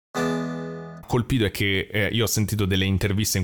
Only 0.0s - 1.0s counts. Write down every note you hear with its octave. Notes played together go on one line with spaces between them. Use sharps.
E2 G#3 B3 A5 D6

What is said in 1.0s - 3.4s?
colpito è che eh, io ho sentito delle interviste in